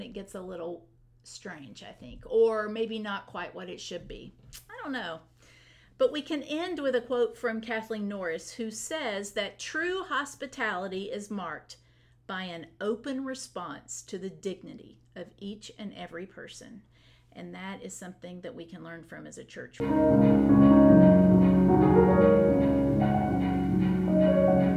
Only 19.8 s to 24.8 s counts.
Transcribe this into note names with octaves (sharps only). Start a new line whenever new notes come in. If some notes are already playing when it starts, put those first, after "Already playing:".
Already playing: C#2 C#3 G#3 A#4
D#4
C#2 C#3 G#3
C#2 C#3 G#3 C#4
D#4
F#2 C#3 F#3 D#4
C#2 C#3 F#3
D#2 D#3 F#3 F#4
G#4
A#4
G#2 D#3 G#3 C#5
C#2 C#3 G#3
G#2 G#3
F#5
F#5
C#2 C#3 F#3
G#2 F#3
D#2 C#3 F#3 D#5
C#5
C#2 C#3 F#3 F#5